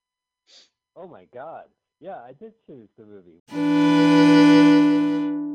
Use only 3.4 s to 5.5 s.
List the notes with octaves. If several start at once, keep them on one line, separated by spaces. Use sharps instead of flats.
E3 D4 B4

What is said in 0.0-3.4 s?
Oh my God. Yeah, I did choose the movie.